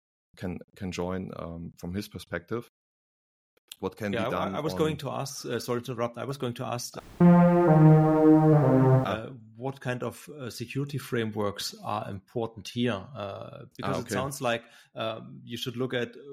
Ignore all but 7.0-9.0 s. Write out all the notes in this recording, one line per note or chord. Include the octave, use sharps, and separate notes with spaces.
F3
D#3
D3
C3